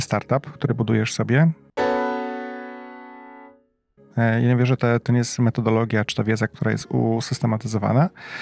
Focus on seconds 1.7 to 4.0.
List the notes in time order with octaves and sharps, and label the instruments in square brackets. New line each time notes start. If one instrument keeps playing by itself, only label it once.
[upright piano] B3 C#4 F#4 A4 B4 C#5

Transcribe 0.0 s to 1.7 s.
startup, który budujesz sobie.